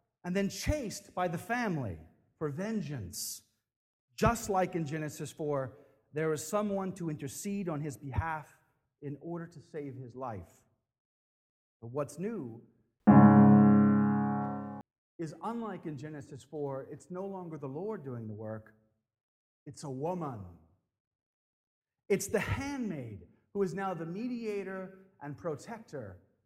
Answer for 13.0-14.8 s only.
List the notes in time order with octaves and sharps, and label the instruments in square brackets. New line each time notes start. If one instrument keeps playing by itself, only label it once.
[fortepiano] G#2 C#3